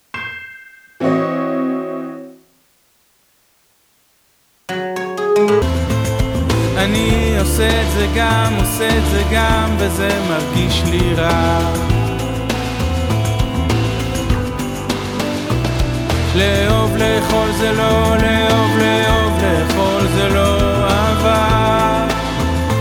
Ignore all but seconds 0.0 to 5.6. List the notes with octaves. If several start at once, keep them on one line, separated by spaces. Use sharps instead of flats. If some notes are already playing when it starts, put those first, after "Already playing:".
G6 C7 E7
E3 C4 E4 F#4 C#5 D#5
F#3
C#5
G#4
G#3
A2